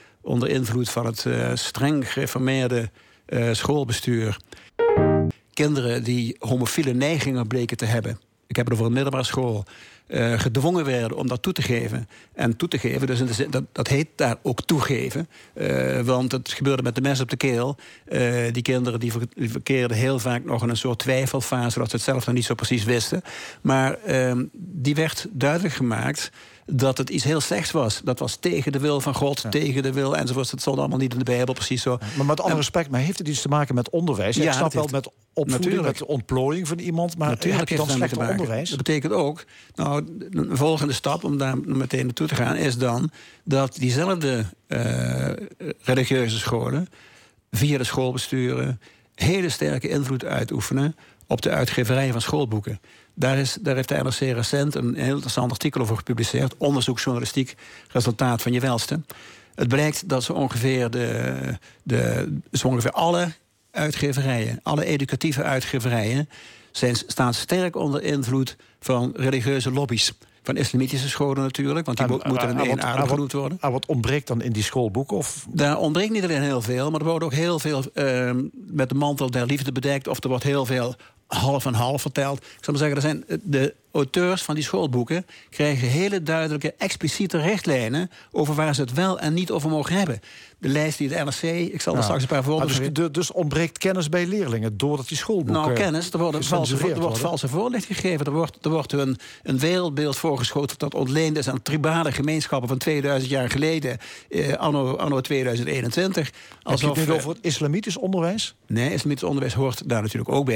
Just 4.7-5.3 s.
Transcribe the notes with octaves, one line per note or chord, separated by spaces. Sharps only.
A#4
G#4
G2 D#3 A#3 D#4 G4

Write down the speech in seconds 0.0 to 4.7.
onder invloed van het eh, streng gereformeerde eh, schoolbestuur...